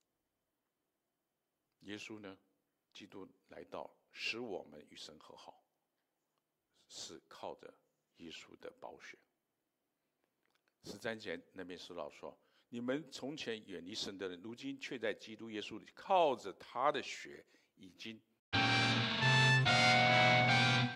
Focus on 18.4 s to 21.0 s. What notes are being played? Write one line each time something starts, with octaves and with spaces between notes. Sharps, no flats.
A#2 A3 A#3 C#4 G5
C3 A5
B2 A#3 D#4 F4 C5 F5 F#5
E4
B3 F5 G5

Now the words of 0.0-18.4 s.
耶稣呢？基督来到，使我们与神和好，是靠着耶稣的宝血。十三节那边说到说，你们从前远离神的人，如今却在基督耶稣里，靠着他的血已经